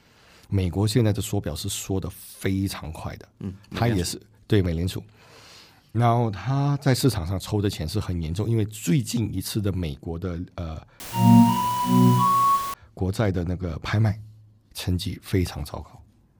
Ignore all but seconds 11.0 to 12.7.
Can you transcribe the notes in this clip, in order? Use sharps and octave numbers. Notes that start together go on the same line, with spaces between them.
A#2 F#3 A#3 A#5
B5
B2 F#3 B3 B5
C#6